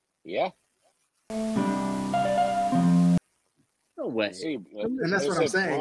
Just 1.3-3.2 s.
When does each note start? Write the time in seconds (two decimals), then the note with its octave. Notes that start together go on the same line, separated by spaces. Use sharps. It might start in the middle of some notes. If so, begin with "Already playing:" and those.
Already playing: A3
1.56 C3 G3 D4
2.14 F5
2.25 D5
2.38 F5
2.72 F3 C4